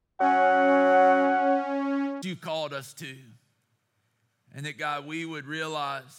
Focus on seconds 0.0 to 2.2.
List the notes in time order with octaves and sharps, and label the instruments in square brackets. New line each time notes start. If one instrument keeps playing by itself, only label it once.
[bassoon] F#3 [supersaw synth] C#4 [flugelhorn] F#5